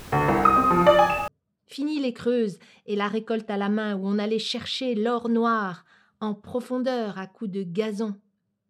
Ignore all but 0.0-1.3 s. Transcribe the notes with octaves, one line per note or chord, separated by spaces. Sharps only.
D2
C2
D#6
C4
F3
D5
G#5
E7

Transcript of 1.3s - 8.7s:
Fini les creuses et la récolte à la main où on allait chercher l'or noir en profondeur à coups de gazon.